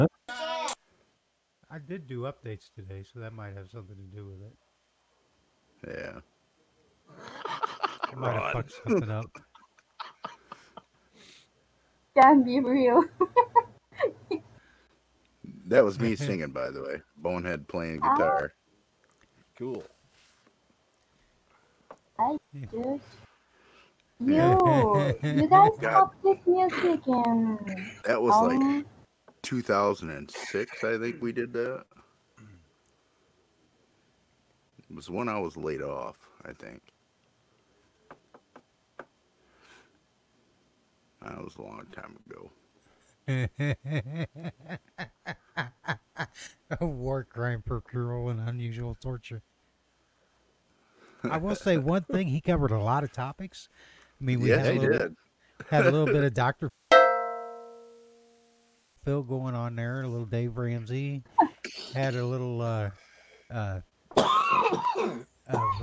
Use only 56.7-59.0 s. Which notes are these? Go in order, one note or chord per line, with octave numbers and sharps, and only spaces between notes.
A#3 C5 E5